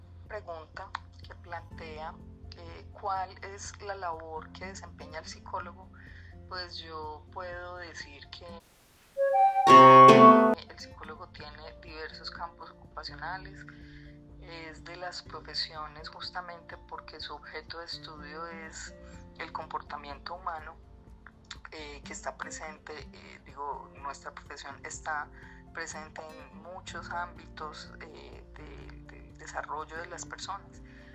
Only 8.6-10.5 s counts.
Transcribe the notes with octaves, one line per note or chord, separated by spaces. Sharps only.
C#5
G5
C3 C#5 A#5 C#6
A3 B3 B4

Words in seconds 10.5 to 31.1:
el psicólogo tiene diversos campos ocupacionales, es de las profesiones justamente porque su objeto de estudio es el comportamiento humano eh, que está presente, eh, digo, nuestra profesión está presente en muchos ámbitos eh, del desarrollo de las personas.